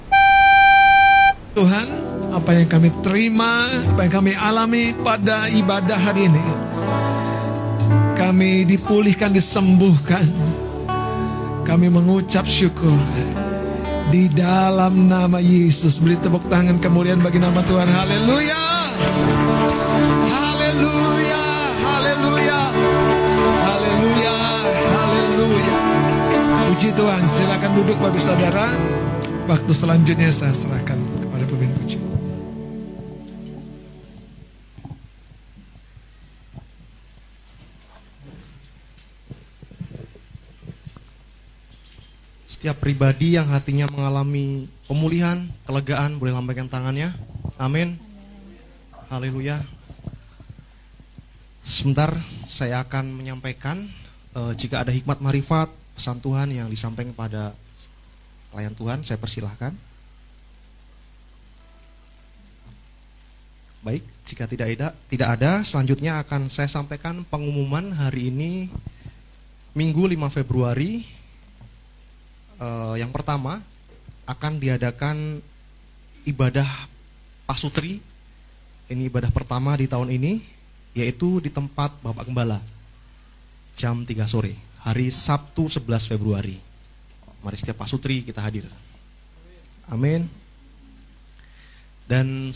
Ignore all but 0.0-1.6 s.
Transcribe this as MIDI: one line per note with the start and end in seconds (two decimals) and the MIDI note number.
0.12 1.29 79